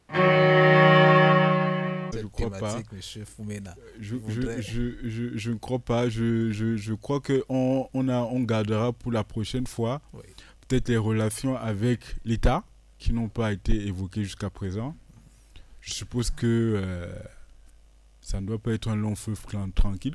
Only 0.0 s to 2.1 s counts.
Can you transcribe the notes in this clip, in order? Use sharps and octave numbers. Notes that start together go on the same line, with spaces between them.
D#3 F#3